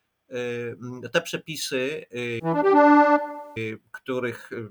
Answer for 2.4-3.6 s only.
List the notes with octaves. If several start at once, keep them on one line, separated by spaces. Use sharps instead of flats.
E3
D4
G4
D4